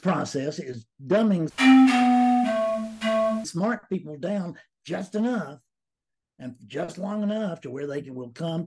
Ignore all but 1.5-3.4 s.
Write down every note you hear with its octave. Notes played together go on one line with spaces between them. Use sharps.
C4
B3
A3
A3